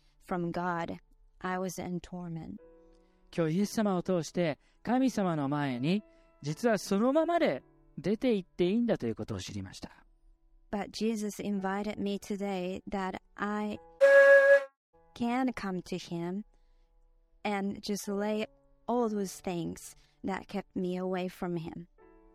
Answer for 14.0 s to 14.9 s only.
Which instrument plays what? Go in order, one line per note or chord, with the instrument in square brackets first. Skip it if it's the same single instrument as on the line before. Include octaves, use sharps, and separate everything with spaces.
[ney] C#5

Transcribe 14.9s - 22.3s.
can come to Him and just lay all those things that kept me away from Him.